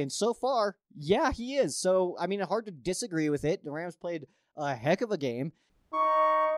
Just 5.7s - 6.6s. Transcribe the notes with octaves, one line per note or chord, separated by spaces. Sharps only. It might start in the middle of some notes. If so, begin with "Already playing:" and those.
D#4 C#6